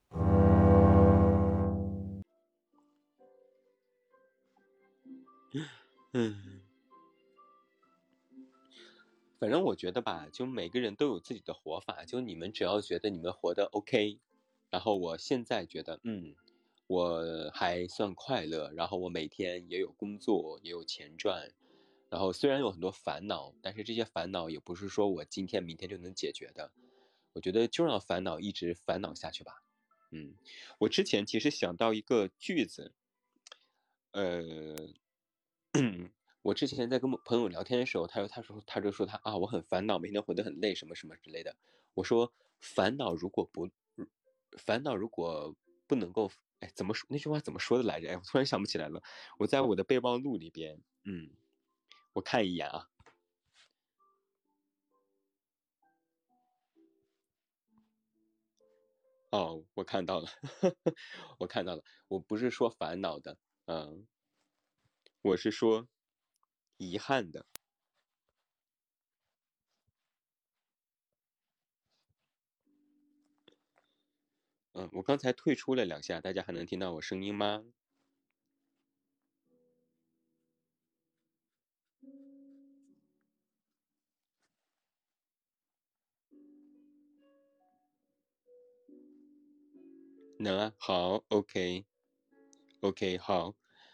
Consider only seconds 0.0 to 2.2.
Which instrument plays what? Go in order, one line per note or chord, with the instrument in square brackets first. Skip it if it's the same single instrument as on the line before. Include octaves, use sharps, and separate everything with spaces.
[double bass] E2 G2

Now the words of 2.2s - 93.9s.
嗯，反正我觉得吧，就每个人都有自己的活法。就你们只要觉得你们活得 OK，然后我现在觉得，嗯，我还算快乐。然后我每天也有工作，也有钱赚。然后虽然有很多烦恼，但是这些烦恼也不是说我今天明天就能解决的。我觉得就让烦恼一直烦恼下去吧。嗯，我之前其实想到一个句子，呃，我之前在跟朋友聊天的时候，他说他说他就说他啊，我很烦恼，每天活得很累，什么什么之类的。我说烦恼如果不烦恼如果不能够哎怎么说那句话怎么说的来着？哎，我突然想不起来了。我在我的备忘录里边，嗯。我看一眼啊，哦，我看到了，我看到了，我不是说烦恼的，嗯，我是说遗憾的，嗯，我刚才退出了两下，大家还能听到我声音吗？能啊，好，OK，OK，好，